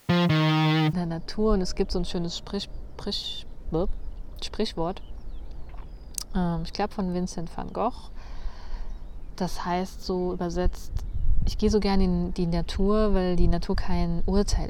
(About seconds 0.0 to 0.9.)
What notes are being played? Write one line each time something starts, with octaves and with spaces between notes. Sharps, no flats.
F3
D#3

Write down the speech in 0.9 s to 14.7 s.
der Natur und es gibt so ein schönes Sprich, Sprich, Sprichwort, ähm, ich glaube von Vincent van Gogh. Das heißt so übersetzt, ich gehe so gerne in die Natur, weil die Natur kein Urteil